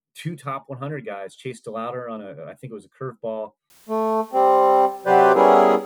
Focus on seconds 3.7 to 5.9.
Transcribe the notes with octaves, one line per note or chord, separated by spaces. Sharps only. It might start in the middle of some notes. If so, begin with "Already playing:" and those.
A3
G3 C4
C3 F#3 G4 B4 C5 D5
G3 B3 C#4 E4 G#4 A#4